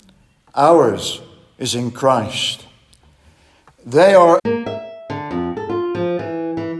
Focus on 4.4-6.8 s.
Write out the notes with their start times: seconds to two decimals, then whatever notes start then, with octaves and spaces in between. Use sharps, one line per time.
4.45 A#3
4.66 E5
5.10 D3
5.31 F2
5.57 A4
5.69 F4
5.95 F3
6.19 E3
6.57 E3